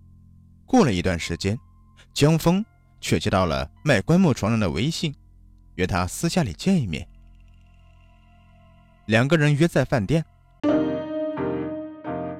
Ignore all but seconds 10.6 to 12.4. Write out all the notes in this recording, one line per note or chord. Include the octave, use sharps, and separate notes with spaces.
D4
F2 C3 D#3 G3 A#3 D#4
F2 C3 D#3 G3 A#3
F2 C3 F3 A#3 D#4